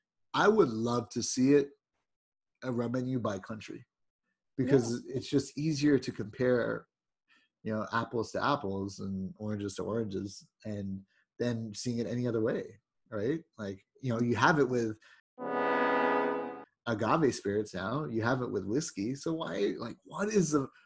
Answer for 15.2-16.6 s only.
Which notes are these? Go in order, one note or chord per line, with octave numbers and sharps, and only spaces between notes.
E2 C3 G#3 B3 C#4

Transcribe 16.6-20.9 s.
agave spirits now you have it with whiskey so why like what is the